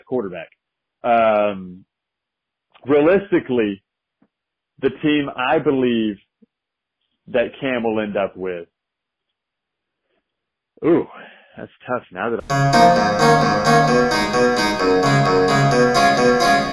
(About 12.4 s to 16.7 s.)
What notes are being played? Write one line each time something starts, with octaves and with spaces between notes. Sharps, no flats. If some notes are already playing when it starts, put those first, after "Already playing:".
C#3
F3 A#3 D#4
G#2
D#3 A#3 C#4
G#2
D#3 A#3 C#4
B2
G#3 D#4
B2
G#3 D#4
F#2
C#3 G#3
F#2
C#3 G#3
B2
G#3 C#4 F4
B2
G#3 C#4 F4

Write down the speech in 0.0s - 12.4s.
quarterback. Um, realistically, the team I believe that Cam will end up with. Ooh, that's tough. Now that